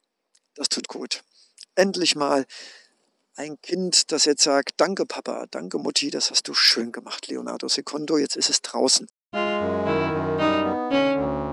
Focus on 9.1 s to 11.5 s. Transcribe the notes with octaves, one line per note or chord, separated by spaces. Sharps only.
G#3 F4
F#2
D#3 E4
F#2
G3 D#4
B3
D3 C#4
D2